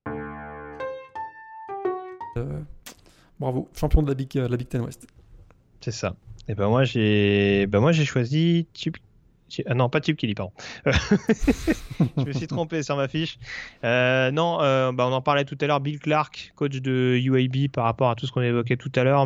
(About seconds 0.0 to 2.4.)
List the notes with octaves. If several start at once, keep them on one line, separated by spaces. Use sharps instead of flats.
D2
C5
A5
G4
F#4
A#5